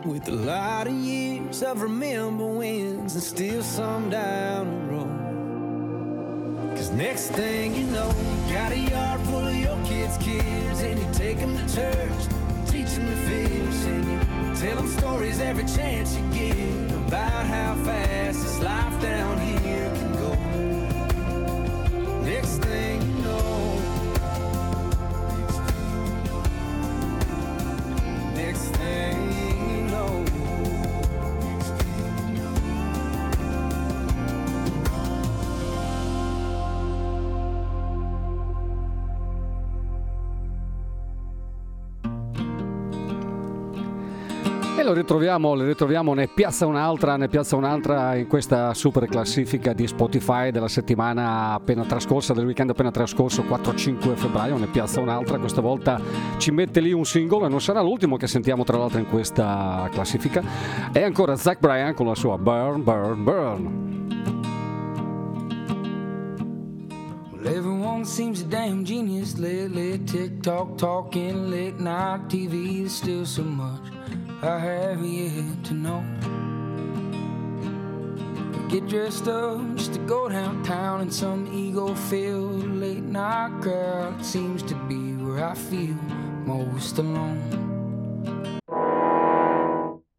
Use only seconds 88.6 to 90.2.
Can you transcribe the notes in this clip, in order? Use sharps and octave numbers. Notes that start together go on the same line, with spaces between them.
G#1 E2 D#3 E3 B4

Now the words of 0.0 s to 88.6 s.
With a lot of years of remember wins, and still some down the road. Cause next thing you know, you got a yard full of your kids' kids, and you take them to church, teach them to fish, and you tell them stories every chance you get about how fast this life down here can go. Next thing you know. Lo ritroviamo, lo ritroviamo ne piazza un'altra, ne piazza un'altra in questa super classifica di Spotify della settimana appena trascorsa, del weekend appena trascorso, 4-5 febbraio, ne piazza un'altra, questa volta ci mette lì un singolo e non sarà l'ultimo che sentiamo tra l'altro in questa classifica. È ancora Zach Bryan con la sua Burn, Burn, Burn. Everyone seems a damn genius lately. TikTok talking, late night TV. There's still so much I have yet to know. Get dressed up just to go downtown in some ego filled late night crowd. It seems to be where I feel most alone.